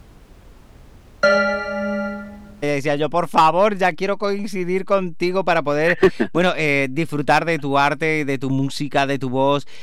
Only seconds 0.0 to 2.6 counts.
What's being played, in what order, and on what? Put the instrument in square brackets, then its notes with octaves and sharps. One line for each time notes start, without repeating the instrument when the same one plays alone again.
[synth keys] G#3 D5 F6 B6